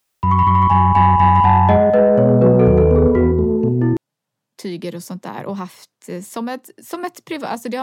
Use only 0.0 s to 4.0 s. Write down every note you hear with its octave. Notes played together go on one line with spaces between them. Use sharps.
F#2 B5
C#6
B5
F#2 C#6
B5
C#6
F#2 G#5 B5
F#2 G#5 B5
F#2 G#5 B5
B5
F#2 F#5 A5
G#3 D#5 F#5
G#3 B4 D#5
B2 C#5
F#3 B4
A4
D#2
A4
B3 G#4
E2 F#4
A3
B2
E4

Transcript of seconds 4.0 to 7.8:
Tyger och sånt där och haft eh, som ett, som ett privat, alltså det har